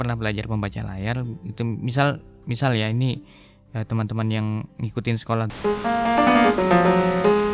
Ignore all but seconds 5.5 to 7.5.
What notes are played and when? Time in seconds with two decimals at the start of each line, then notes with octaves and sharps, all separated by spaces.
5.64 G#3
5.84 A#3
6.05 A#3
6.18 D4
6.27 B3
6.35 A#3
6.45 G#3
6.58 F#3
6.71 F3
6.85 F#3
7.24 G#3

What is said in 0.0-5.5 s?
pernah belajar membaca layar. Itu misal misal ya ini ya, teman-teman yang ngikutin sekolah